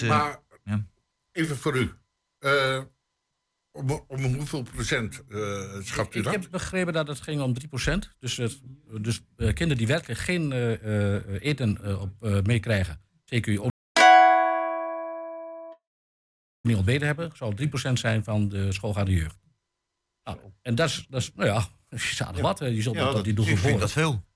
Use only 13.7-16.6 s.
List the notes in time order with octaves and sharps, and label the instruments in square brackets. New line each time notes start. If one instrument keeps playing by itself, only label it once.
[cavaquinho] E4 C#5 F#5